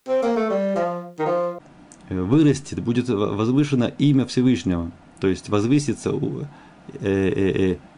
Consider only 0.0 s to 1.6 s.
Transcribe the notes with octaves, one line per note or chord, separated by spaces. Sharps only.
C4
A#3
A3
G3
F3
D#3
F3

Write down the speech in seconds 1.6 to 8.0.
вырастет, будет возвышено имя Всевышнего, то есть возвысится, э, э, э,